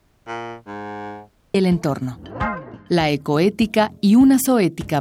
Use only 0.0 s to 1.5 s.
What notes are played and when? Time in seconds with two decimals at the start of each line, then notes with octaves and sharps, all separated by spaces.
0.27 A#2
0.67 G#2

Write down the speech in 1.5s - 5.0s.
el entorno. La ecoética y una zoética